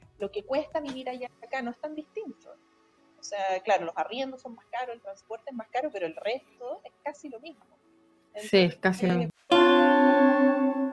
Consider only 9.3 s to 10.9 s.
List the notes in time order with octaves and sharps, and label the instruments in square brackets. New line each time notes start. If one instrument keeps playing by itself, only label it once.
[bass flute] C4 [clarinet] D4 [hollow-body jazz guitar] F4 [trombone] C#5